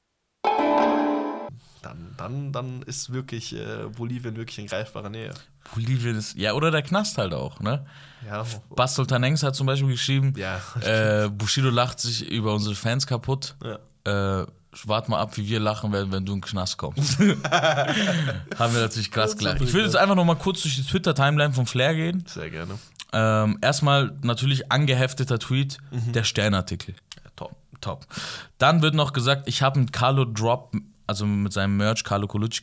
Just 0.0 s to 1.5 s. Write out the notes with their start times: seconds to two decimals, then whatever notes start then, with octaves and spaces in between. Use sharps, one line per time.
0.44 A4 G#5
0.58 A3 D4 E4
0.78 A#3 C4 G#4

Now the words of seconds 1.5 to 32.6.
dann, dann, dann ist wirklich äh, Bolivien wirklich in greifbarer Nähe. Bolivien ist. Ja, oder der Knast halt auch, ne? Ja, Bas Sultan Engs hat zum Beispiel geschrieben, Ja. äh, Bushido lacht sich über unsere Fans kaputt. ja. Äh, wart mal ab, wie wir lachen werden, wenn du in den Knast kommst. Haben wir natürlich krass gelacht. Ich will jetzt einfach noch mal kurz durch die Twitter-Timeline von Flair gehen. sehr gerne. Ähm, erstmal natürlich angehefteter Tweet, der Sternartikel. Top. Dann wird noch gesagt, ich habe mit Carlo Drop, also mit seinem Merch, Carlo Colucci,